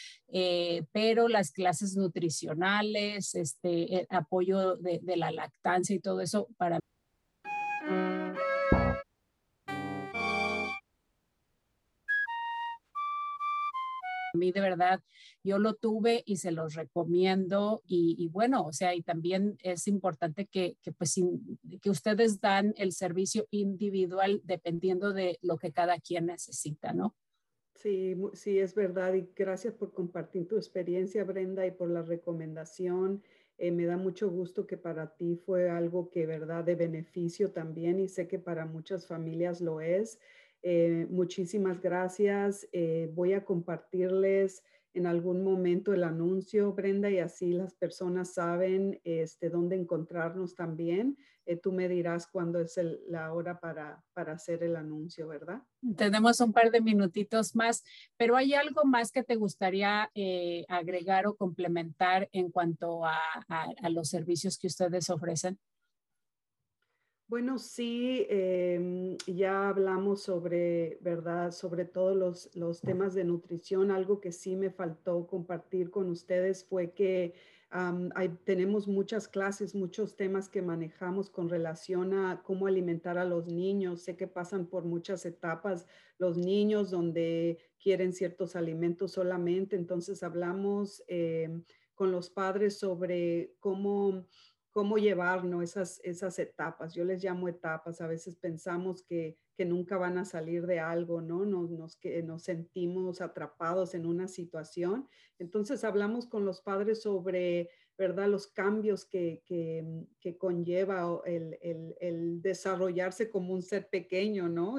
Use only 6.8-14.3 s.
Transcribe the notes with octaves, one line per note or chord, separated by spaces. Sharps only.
G#5
F#3 D#4
C#5 E5
B1 F2 G#2
G2 C#3 G4
F2 G#3 A#3 G5 C#6 D6 D7
G#6
A#5
D6
D6
C6
F#5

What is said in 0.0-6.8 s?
Eh, pero las clases nutricionales, este, apoyo de, de, la lactancia y todo eso, para